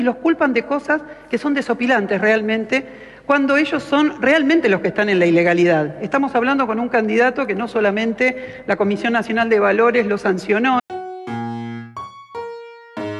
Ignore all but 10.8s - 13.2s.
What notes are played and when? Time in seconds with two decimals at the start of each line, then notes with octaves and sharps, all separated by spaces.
10.90 F#4
11.27 A#2
11.97 C#6
12.35 A#4
12.97 G#2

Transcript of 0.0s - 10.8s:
los culpan de cosas que son desopilantes realmente, cuando ellos son realmente los que están en la ilegalidad. Estamos hablando con un candidato que no solamente la Comisión Nacional de Valores lo sancionó,